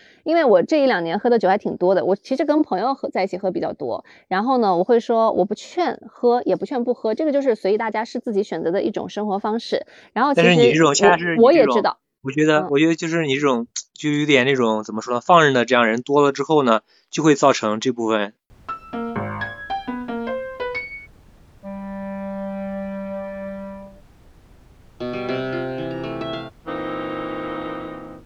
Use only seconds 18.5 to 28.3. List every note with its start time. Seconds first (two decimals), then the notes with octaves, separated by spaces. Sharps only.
18.69 E6
18.93 A#3
19.16 G#1
19.41 G#6
19.70 G5
19.87 B3
20.08 A#3
20.27 C5
20.60 B4
20.75 C#7
21.63 G3 D5
25.00 B2
25.13 G3
25.29 C3
25.53 F4
25.78 E3
25.91 A#5
26.04 A3
26.21 E5
26.33 F5
26.67 A#2 E3 A#3 C4 D#4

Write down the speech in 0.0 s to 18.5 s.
因为我这一两年喝的酒还挺多的，我其实跟朋友喝在一起喝比较多。然后呢，我会说我不劝喝，也不劝不喝，这个就是随意大家是自己选择的一种生活方式。然后其实但是你这种恰恰是我也知道，我觉得嗯，我觉得就是你这种就有点那种怎么说呢，放任的这样人多了之后呢，就会造成这部分